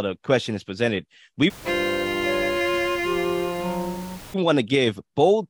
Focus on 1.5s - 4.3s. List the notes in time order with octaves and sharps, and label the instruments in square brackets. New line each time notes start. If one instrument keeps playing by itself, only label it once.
[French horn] G2 [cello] F4 [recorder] C5
[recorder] C#5
[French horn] F3 [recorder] G4
[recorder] F#3